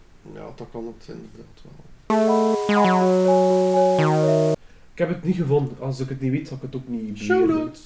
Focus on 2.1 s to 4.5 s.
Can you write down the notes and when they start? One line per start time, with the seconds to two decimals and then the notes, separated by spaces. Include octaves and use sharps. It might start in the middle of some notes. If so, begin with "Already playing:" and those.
Already playing: A3 G#4
2.27 D#5 F#5 B5
2.52 G#4
2.69 G#3
2.76 D#5 F#5 B5
2.84 F#3
3.01 F#4
3.25 C#5 G#5
3.50 F#4
3.74 C#5 G#5
3.99 D#3 F#4
4.23 C#5 E5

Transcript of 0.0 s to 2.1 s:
ja, dat kan het inderdaad wel.